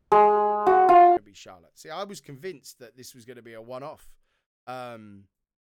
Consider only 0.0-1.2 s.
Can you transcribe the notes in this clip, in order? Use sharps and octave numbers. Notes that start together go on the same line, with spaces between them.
G#3
F#4
F4